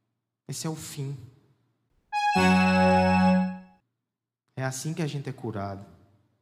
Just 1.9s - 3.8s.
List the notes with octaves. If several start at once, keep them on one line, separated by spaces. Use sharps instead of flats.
G#5
F#2 F#3 F#5 G#5 E7